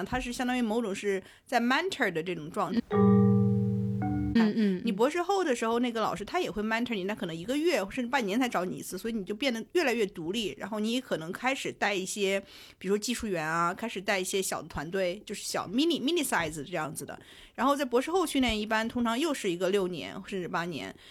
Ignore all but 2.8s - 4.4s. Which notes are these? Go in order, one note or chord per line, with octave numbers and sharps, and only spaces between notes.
G2 A#2 G3 G#4
D2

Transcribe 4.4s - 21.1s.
嗯嗯，你博士后的时候，那个老师他也会 mentor 你，那可能一个月甚至半年才找你一次，所以你就变得越来越独立。然后你也可能开始带一些，比如说技术员啊，开始带一些小的团队，就是小 mini mini size 这样子的。然后在博士后训练一般通常又是一个六年甚至八年。